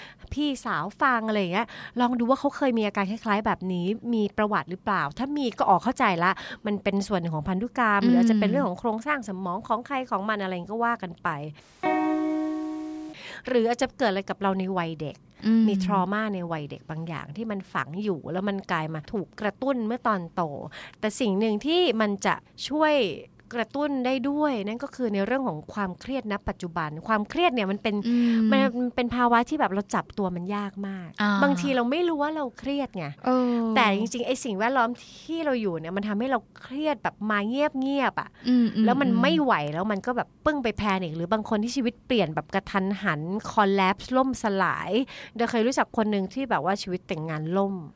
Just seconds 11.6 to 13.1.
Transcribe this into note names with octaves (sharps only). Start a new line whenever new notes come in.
D#4 F#4